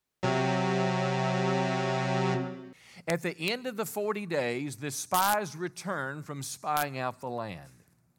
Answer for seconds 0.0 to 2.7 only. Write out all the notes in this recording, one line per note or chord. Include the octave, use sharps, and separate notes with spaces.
C3 F#3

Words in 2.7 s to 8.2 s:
At the end of the 40 days, the spies return from spying out the land.